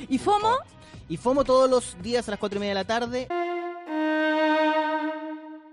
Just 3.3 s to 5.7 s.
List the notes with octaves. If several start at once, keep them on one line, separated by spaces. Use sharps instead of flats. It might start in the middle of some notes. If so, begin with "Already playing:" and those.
Already playing: F4
D#4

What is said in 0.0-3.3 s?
¿Y FOMO? Y FOMO todos los días a las 4 y media de la tarde.